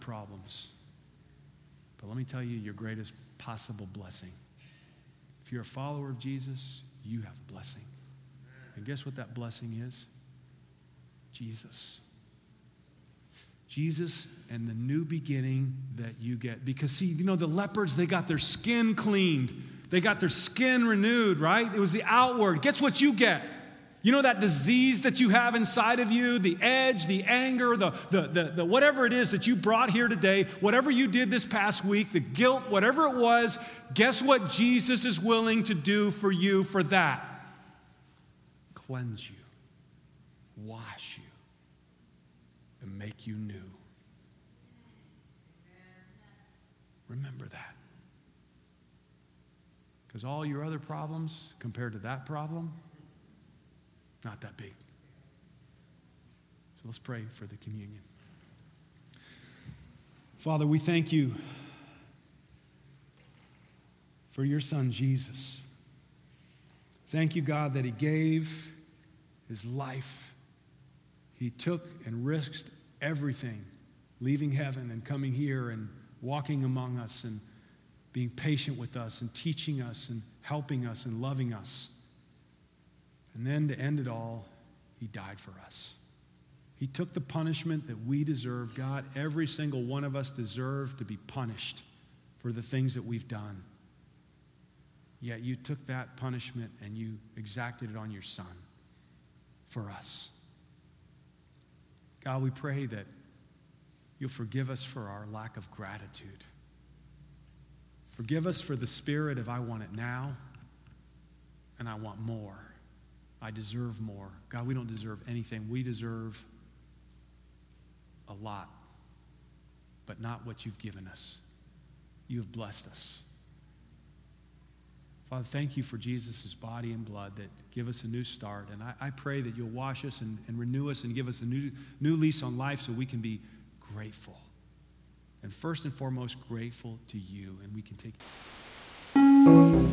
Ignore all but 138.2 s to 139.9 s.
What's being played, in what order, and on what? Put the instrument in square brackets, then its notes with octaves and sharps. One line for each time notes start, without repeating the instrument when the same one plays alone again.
[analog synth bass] C#4
[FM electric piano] E3 C#5
[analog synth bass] C2